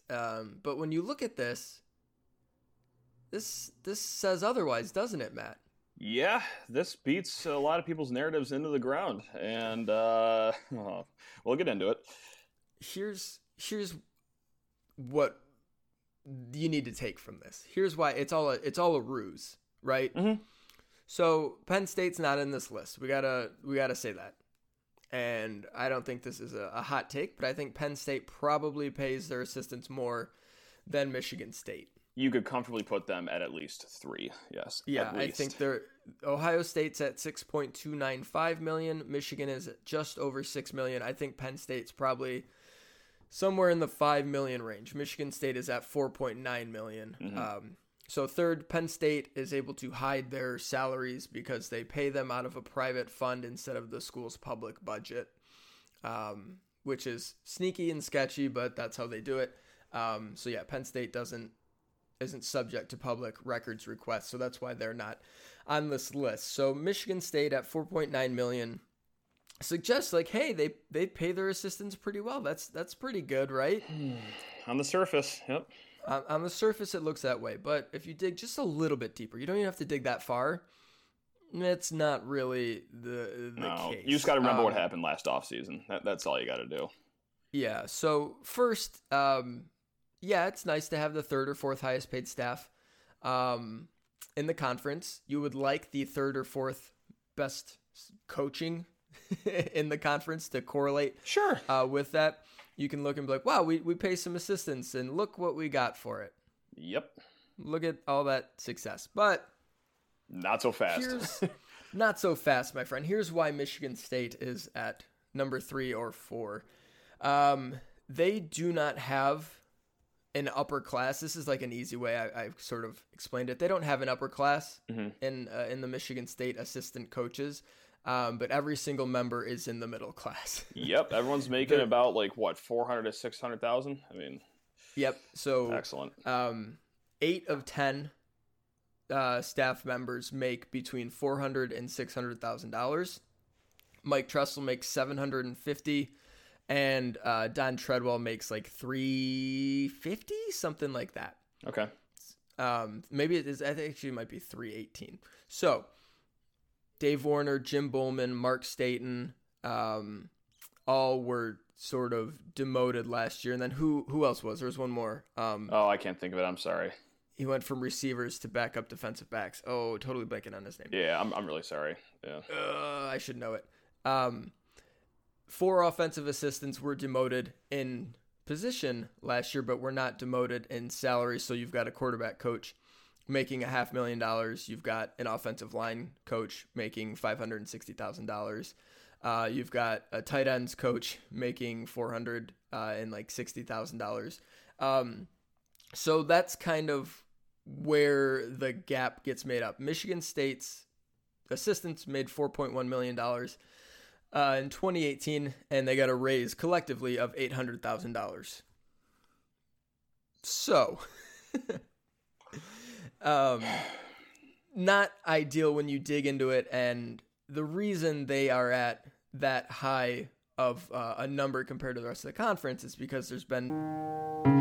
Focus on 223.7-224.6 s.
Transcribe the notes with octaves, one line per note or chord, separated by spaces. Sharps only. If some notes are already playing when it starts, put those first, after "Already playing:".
Already playing: D#3
C#3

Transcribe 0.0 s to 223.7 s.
Um, but when you look at this, this this says otherwise, doesn't it, Matt? Yeah, this beats a lot of people's narratives into the ground, and uh, we'll get into it. Here's here's what you need to take from this. Here's why it's all a, it's all a ruse, right? Mm-hmm. So Penn State's not in this list. We gotta we gotta say that. And I don't think this is a, a hot take, but I think Penn State probably pays their assistants more than Michigan State. You could comfortably put them at at least three. Yes. Yeah, I think they're Ohio State's at six point two nine five million. Michigan is just over six million. I think Penn State's probably somewhere in the five million range. Michigan State is at four point nine million. Mm-hmm. Um, so third, Penn State is able to hide their salaries because they pay them out of a private fund instead of the school's public budget, um, which is sneaky and sketchy, but that's how they do it. Um, so yeah, Penn State doesn't isn't subject to public records requests, so that's why they're not on this list. So Michigan State at 4.9 million suggests like, hey, they they pay their assistants pretty well. That's that's pretty good, right? On the surface, yep. On, on the surface, it looks that way, but if you dig just a little bit deeper, you don't even have to dig that far. It's not really the the No, case. you just got to remember what Um, happened last offseason. That, that's all you got to do. Yeah. So first, um, yeah, it's nice to have the third or fourth highest paid staff um, in the conference. You would like the third or fourth best coaching in the conference to correlate Sure. uh, with that. You can look and be like, wow, we, we pay some assistants and look what we got for it. Yep. Look at all that success. But Not so fast. here's not so fast, my friend. Here's why Michigan State is at number three or four. Um, they do not have an upper class. This is like an easy way I, I've sort of explained it. They don't have an upper class in uh, in the Michigan State assistant coaches, um, but every single member is in the middle class. yep. Everyone's making about like what four hundred to six hundred thousand. I mean, yep. So excellent. um, eight of ten uh, staff members make between four hundred and six hundred thousand dollars. Mike Tressel makes seven hundred and fifty, and uh, Don Treadwell makes like three fifty, something like that. Okay. Um, maybe it is. I think actually it might be three eighteen. So, Dave Warner, Jim Bowman, Mark Staten, um, all were sort of demoted last year. And then who who else was? There was one more. Um, Oh, I can't think of it. I'm sorry. he went from receivers to backup defensive backs. Oh, totally blanking on his name. Yeah, I'm, I'm really sorry. Yeah. Uh, I should know it. Um, four offensive assistants were demoted in position last year, but were not demoted in salary. So you've got a quarterback coach making a half million dollars. You've got an offensive line coach making five hundred and sixty thousand dollars. Uh, you've got a tight ends coach making four hundred uh, and like sixty thousand dollars. Um, so that's kind of where the gap gets made up. Michigan State's assistants made $4.1 million uh, in 2018, and they got a raise collectively of $800,000. So, um, not ideal when you dig into it, and the reason they are at that high of uh, a number compared to the rest of the conference is because there's been